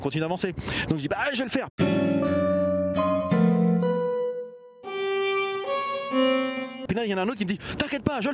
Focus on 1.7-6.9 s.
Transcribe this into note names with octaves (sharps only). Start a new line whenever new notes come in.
G#2 E3 F#3 B3 C#4 D4
F#2 D4 D5
F#2 C#4 D#5 C6
F3 A3 B3 A#4
B4
G4
C#5
C4